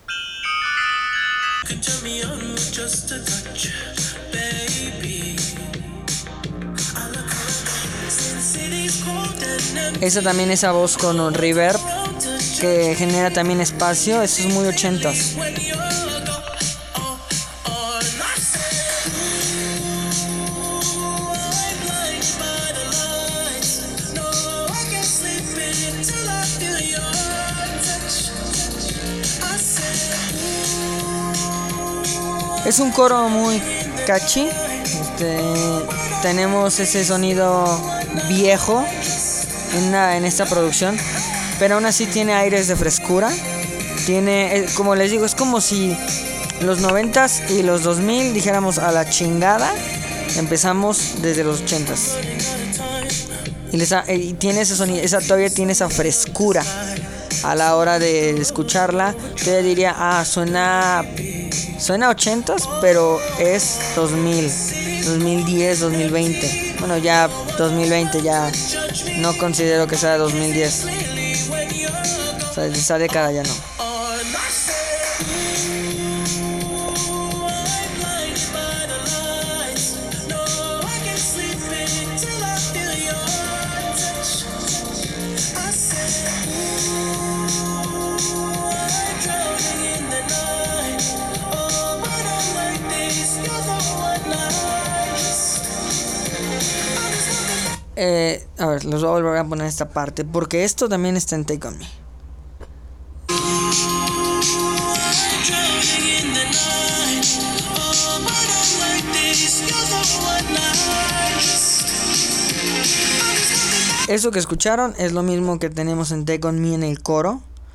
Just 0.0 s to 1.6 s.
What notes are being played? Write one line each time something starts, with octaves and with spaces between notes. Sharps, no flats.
F6 G6 D#7 E7 F#7 G7
D#6 G6 C#7 D7 F7
D6 F#6 A6
E6 F6 A6 B6 C7 D7
G#6 F#7
D#6 G#6 B6 E7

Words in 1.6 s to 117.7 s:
Esa también esa voz con un reverb que genera también espacio, eso es muy ochentas. Es un coro muy catchy. Este, tenemos ese sonido viejo en, esta producción, pero aún así tiene aires de frescura. Tiene, eh, como les digo, es como si los 90s y los 2000 dijéramos a la chingada, empezamos desde los 80s. Y, eh, y tiene ese sonido, esa, todavía tiene esa frescura a la hora de escucharla. Yo diría, ah, suena, suena 80s, pero es 2000, 2010, 2020. Bueno, ya 2020 ya no considero que sea 2010. O sea, esa década ya no. Eh, a ver, los voy a volver a poner esta parte. Porque esto también está en Take On Me. Eso que escucharon es lo mismo que tenemos en Take On Me en el coro.